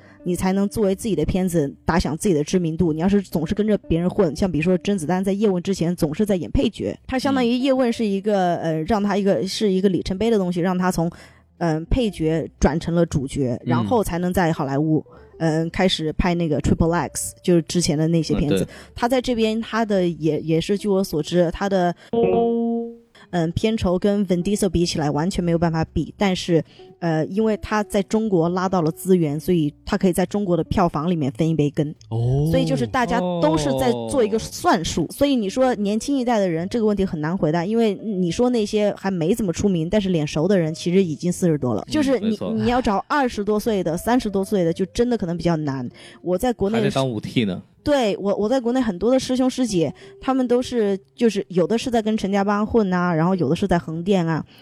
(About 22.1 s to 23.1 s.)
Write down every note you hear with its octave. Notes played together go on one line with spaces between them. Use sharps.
A#3
F#3
A#3